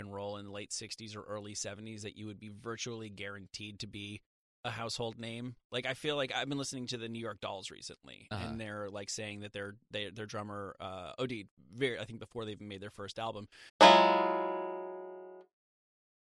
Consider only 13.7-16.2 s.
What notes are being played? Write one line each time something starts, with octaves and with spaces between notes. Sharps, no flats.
F#3 G#3 E4 F4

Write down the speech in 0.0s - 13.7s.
and roll in the late 60s or early 70s that you would be virtually guaranteed to be a household name. Like I feel like I've been listening to the New York Dolls recently Uh-huh. and they're like saying that their they, their drummer uh OD'd very I think before they even made their first album